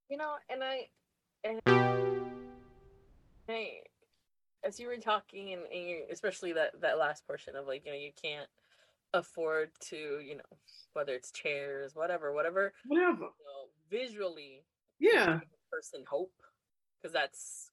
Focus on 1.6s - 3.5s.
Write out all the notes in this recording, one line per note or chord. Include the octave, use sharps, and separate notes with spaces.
B2 G4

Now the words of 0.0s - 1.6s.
You know, and I and